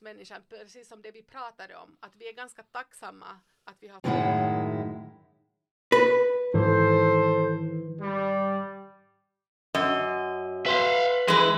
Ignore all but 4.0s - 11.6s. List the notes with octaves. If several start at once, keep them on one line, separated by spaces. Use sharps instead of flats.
F#2 A2 D#3 G#3 E4 F#5
B4
G#2 D#3 E3 A4 C5
G3
F#2 D#5
B4 E5 F5 C6
E3 G#3 E4 B4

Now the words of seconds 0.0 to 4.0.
människan, precis som det vi pratade om, att vi är ganska tacksamma att vi har